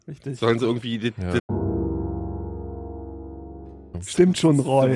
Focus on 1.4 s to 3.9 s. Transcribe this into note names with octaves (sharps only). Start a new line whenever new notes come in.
C#2 F#2 E3 G3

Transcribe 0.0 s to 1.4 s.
Richtig. Sollen sie irgendwie, das, Ja.